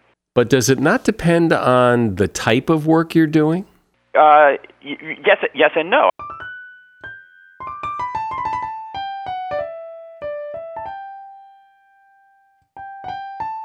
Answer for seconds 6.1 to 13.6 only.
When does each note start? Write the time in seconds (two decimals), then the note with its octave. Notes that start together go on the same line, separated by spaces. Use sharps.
6.19 D6
6.30 E6
6.40 F#6
7.04 G6
7.60 C6
7.67 D6
7.83 D6
7.99 B5
8.15 A5
8.31 C6
8.38 B5
8.45 A5
8.53 B5
8.62 A5
8.95 G5
9.26 F#5
9.51 D5
9.59 E5
10.22 D5
10.54 E5
10.76 A5
10.86 G5
12.77 G5
13.04 F#5
13.08 G5
13.40 A5